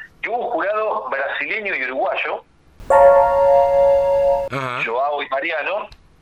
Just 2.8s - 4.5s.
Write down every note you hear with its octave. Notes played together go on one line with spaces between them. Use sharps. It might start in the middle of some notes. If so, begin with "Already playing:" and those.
C#5 F5 A5 A#5